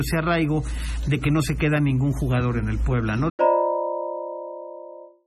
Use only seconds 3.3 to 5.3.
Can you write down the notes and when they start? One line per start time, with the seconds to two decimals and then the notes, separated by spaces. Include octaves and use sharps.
3.39 F4 C5 D5 D#5 A#5 B5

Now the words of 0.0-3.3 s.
ese arraigo, de que no se queda ningún jugador en el Puebla, ¿no?